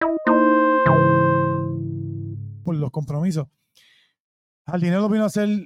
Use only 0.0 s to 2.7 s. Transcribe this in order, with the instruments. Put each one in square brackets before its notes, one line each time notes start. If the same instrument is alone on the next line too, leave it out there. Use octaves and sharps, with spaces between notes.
[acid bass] E4 [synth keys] D#5
[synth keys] A#3 E4 [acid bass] D#4 [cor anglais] C5
[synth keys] G#2 C#3 [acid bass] E3